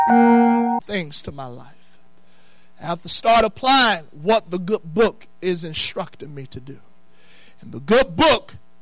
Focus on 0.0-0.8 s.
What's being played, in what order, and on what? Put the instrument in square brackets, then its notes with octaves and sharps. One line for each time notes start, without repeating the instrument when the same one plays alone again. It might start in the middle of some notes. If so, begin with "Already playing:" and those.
Already playing: [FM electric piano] G5 A#5
[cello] A#3 [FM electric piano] F#5